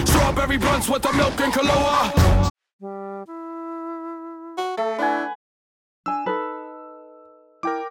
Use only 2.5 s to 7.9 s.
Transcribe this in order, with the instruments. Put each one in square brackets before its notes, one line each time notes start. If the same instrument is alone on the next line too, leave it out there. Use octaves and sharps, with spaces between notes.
[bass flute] G3
E4
[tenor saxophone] F#4
[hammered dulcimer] A3 [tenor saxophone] A4
[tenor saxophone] D4 [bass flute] E4 [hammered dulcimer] B4 F#5 G#5
[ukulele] D4 G#5 [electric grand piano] E6
[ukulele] D#4 A4 B4
[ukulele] E4 [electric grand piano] A#4 G5 D6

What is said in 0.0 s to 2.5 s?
Strawberry blunts with the milk and Kahlua.